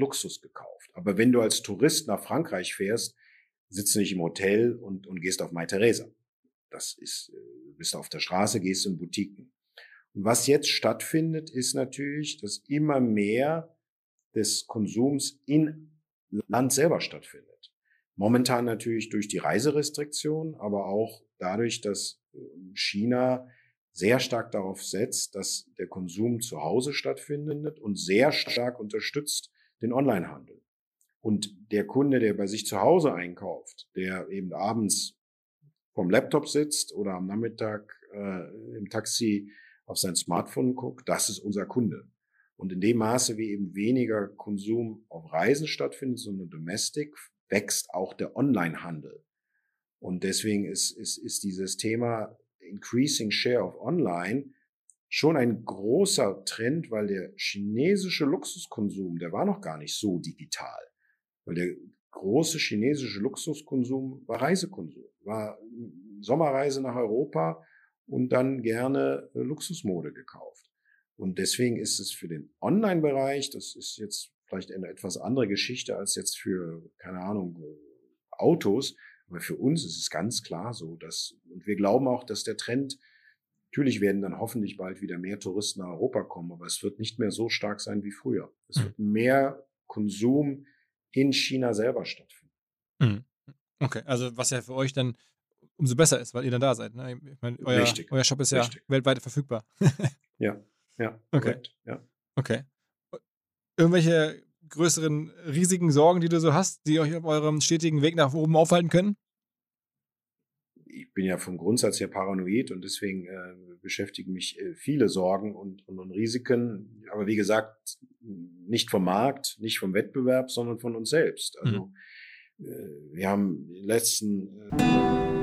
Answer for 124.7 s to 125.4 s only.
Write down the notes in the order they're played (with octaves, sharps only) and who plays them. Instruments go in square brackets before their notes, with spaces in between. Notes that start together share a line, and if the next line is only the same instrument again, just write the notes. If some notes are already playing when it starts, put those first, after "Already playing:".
[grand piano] D3
[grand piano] E3 [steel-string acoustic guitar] B3
[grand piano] G3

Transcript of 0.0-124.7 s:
Luxus gekauft. Aber wenn du als Tourist nach Frankreich fährst, sitzt du nicht im Hotel und, und gehst auf Mai Theresa. Das ist, äh, bist du auf der Straße, gehst in Boutiquen. Und was jetzt stattfindet, ist natürlich, dass immer mehr des Konsums in Land selber stattfindet. Momentan natürlich durch die Reiserestriktion, aber auch dadurch, dass äh, China sehr stark darauf setzt, dass der Konsum zu Hause stattfindet und sehr stark unterstützt den Onlinehandel. Und der Kunde, der bei sich zu Hause einkauft, der eben abends vom Laptop sitzt oder am Nachmittag äh, im Taxi auf sein Smartphone guckt, das ist unser Kunde. Und in dem Maße, wie eben weniger Konsum auf Reisen stattfindet, sondern domestic, wächst auch der Onlinehandel. Und deswegen ist, ist, ist dieses Thema Increasing Share of Online schon ein großer Trend, weil der chinesische Luxuskonsum, der war noch gar nicht so digital. Weil der große chinesische Luxuskonsum war Reisekonsum, war Sommerreise nach Europa und dann gerne äh, Luxusmode gekauft. Und deswegen ist es für den Online-Bereich, das ist jetzt vielleicht eine etwas andere Geschichte als jetzt für, keine Ahnung, Autos, aber für uns ist es ganz klar so, dass, und wir glauben auch, dass der Trend, natürlich werden dann hoffentlich bald wieder mehr Touristen nach Europa kommen, aber es wird nicht mehr so stark sein wie früher. Es wird mehr Konsum in China selber stattfinden. Mhm. Okay, also was ja für euch dann umso besser ist, weil ihr dann da seid. Ne? Ich meine, euer, euer Shop ist ja Richtig. weltweit verfügbar. ja, ja. Okay. Korrekt, ja. Okay. Irgendwelche größeren Risiken, Sorgen, die du so hast, die euch auf eurem stetigen Weg nach oben aufhalten können? Ich bin ja vom Grundsatz her paranoid und deswegen äh, beschäftigen mich äh, viele Sorgen und, und, und Risiken. Aber wie gesagt, nicht vom Markt, nicht vom Wettbewerb, sondern von uns selbst. Also mhm. äh, wir haben in den letzten